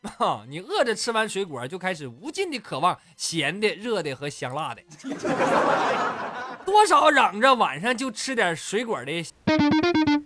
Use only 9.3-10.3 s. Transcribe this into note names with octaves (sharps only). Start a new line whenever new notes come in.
D#4
D4
D#4
F4
D#4
D4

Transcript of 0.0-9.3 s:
你饿着吃完水果，就开始无尽的渴望咸的、热的和香辣的。多少嚷着晚上就吃点水果的